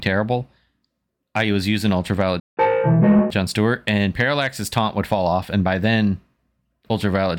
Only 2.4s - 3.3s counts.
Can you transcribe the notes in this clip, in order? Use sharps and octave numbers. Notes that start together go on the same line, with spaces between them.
A#4 C5 A5
B1 E3
G#3 A3 F#4 A4 B4 D#5